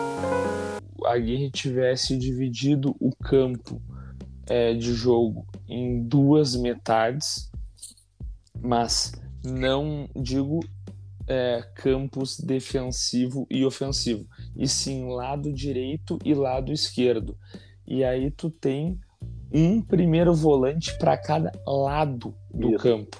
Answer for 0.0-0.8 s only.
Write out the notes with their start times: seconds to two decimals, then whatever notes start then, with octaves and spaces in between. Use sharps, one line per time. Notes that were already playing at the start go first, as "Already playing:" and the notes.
Already playing: C#3 A#4
0.17 F#2
0.23 C5
0.32 B4
0.44 G#3